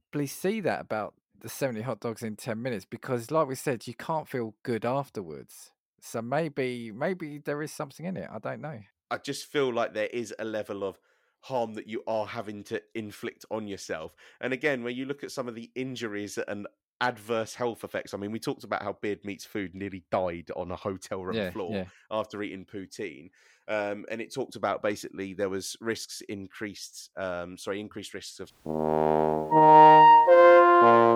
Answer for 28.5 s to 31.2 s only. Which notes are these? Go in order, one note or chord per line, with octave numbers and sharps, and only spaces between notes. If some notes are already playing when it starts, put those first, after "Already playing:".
D#2
D#3 A#5
F4 C5
A#2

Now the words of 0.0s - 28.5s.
see that about the 70 hot dogs in 10 minutes because, like we said, you can't feel good afterwards. So maybe, maybe there is something in it. I don't know. I just feel like there is a level of harm that you are having to inflict on yourself. And again, when you look at some of the injuries and adverse health effects, I mean, we talked about how Beard Meats Food nearly died on a hotel room Yeah, floor yeah. after eating poutine. Um, and it talked about basically there was risks increased, um, sorry, increased risks of